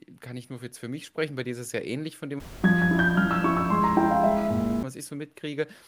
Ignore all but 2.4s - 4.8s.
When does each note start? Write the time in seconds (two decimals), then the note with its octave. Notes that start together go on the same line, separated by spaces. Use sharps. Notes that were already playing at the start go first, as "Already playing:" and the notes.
2.64 F3 G#6
2.82 G#6
2.91 E4
2.99 G6
3.17 F3 F6
3.31 E6
3.44 E4 C#6
3.57 E6
3.70 G#3 C6
3.84 A#5
3.97 E4 G5
4.11 F5
4.23 G#3 E5
4.50 A#2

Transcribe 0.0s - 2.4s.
kann ich nur jetzt für mich sprechen, bei dir ist es ja ähnlich von dem,